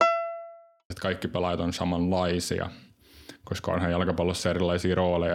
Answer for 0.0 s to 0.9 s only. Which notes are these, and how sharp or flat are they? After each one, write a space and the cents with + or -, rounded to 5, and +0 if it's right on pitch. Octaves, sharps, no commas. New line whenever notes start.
E5 +35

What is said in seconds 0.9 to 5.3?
että kaikki pelaajat on samanlaisia– koska onhan jalkapallossa erilaisia rooleja